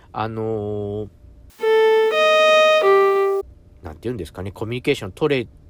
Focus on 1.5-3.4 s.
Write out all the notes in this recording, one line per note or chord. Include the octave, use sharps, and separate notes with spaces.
A4
D#5
G4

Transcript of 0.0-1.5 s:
あのー、